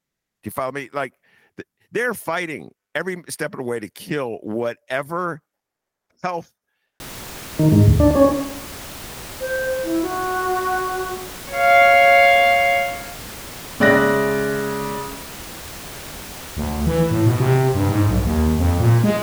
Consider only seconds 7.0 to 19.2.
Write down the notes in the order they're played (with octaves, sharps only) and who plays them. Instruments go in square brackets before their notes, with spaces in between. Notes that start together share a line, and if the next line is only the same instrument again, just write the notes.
[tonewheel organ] D#3
G#2
D2
D4
C#4
[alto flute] C5
E4
F#4
[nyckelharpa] C#5 F5
[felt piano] C#3 G#3 D5 E5 F#6 A#6
[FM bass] D2
E3
A2
B2
C3
G2
G#2
B1
D#2
F2
A#2
G#3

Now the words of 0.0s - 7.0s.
Do you follow me? Like, they're fighting every step of the way to kill whatever health